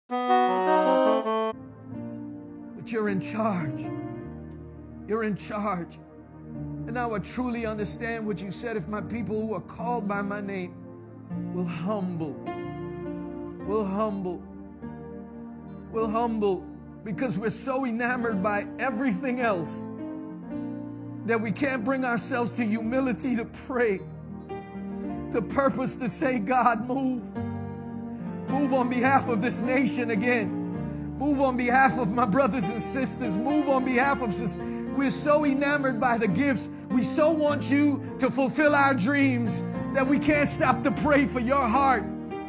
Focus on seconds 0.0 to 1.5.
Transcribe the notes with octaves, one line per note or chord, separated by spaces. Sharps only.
B3
F#4
F#3
D#4
C4
A3
A3